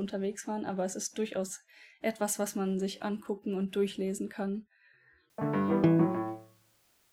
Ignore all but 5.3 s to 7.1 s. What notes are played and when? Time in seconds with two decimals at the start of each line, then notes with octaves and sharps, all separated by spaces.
5.38 D3 A3
5.53 G2
5.68 E3 G3 B3
5.84 A1 E3
5.99 A2 F#3
6.14 A2